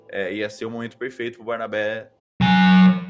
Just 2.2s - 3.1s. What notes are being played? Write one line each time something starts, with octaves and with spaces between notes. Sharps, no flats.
F#3 G#5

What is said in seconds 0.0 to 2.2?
é, ia ser o momento perfeito pro Barnabé